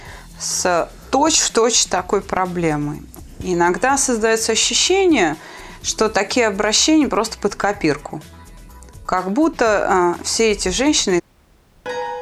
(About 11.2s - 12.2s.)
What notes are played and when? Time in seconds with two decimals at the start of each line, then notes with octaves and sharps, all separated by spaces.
11.86 B4 G#5 A#5